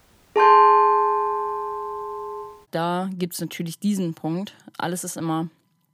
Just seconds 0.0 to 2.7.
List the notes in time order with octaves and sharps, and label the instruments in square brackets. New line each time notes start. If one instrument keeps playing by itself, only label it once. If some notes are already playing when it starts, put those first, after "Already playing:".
[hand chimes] G#4 A5 C6 G6